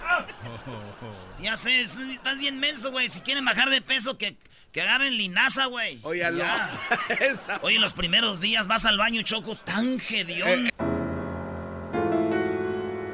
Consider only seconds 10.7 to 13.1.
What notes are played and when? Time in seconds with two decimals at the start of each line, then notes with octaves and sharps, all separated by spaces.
10.79 F1 E2 C#3 E4
11.93 G#2 E3 A3 F4
12.12 E4
12.31 F#4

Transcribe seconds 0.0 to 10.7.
ya sé, estás bien menso, güey. Si quieren bajar de peso, que que agarren linaza, güey. Oye, Oye, los primeros días vas al baño, Choco, tan hediondo.